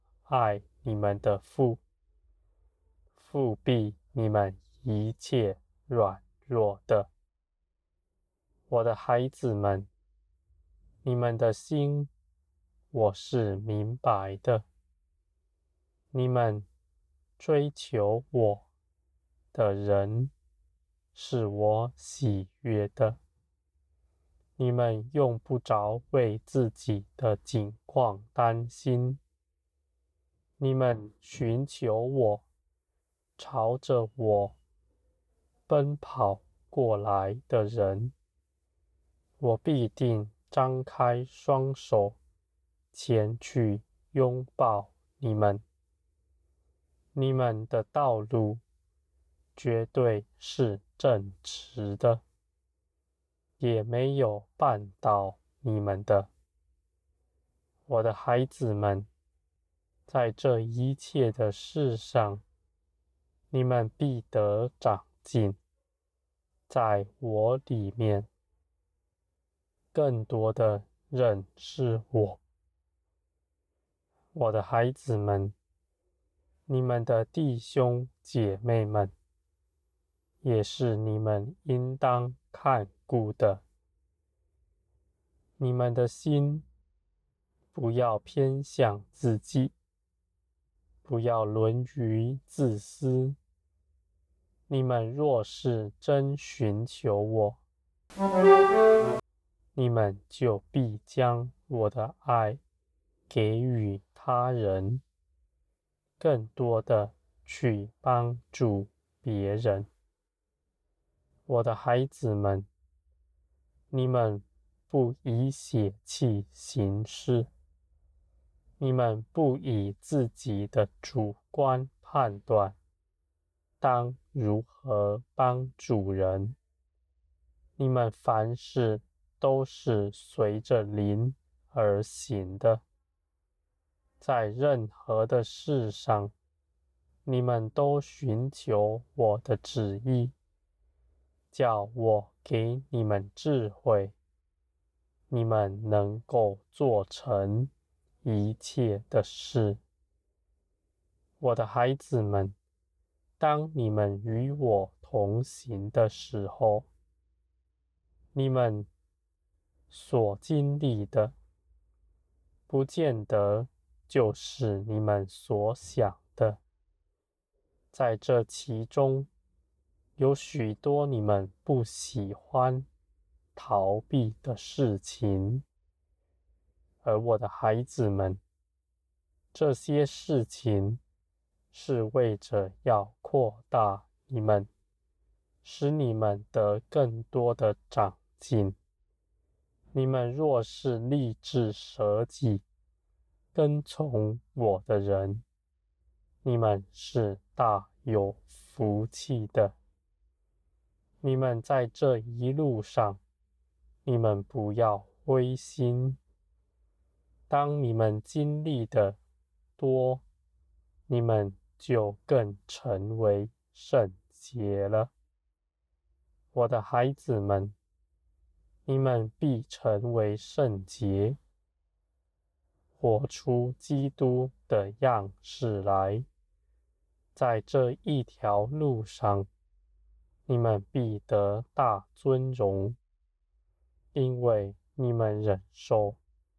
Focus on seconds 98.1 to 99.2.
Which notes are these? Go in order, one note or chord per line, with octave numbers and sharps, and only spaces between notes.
G3
F#3
G4
A3
B2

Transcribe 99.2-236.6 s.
你们就必将我的爱给予他人，更多的。去帮助别人，我的孩子们，你们不以血气行事，你们不以自己的主观判断，当如何帮主人，你们凡事都是随着灵而行的，在任何的事上。你们都寻求我的旨意，叫我给你们智慧，你们能够做成一切的事。我的孩子们，当你们与我同行的时候，你们所经历的，不见得就是你们所想的。在这其中，有许多你们不喜欢逃避的事情，而我的孩子们，这些事情是为着要扩大你们，使你们得更多的长进。你们若是立志舍己，跟从我的人，你们是大有福气的。你们在这一路上，你们不要灰心。当你们经历的多，你们就更成为圣洁了。我的孩子们，你们必成为圣洁，活出基督的样式来。在这一条路上，你们必得大尊荣，因为你们忍受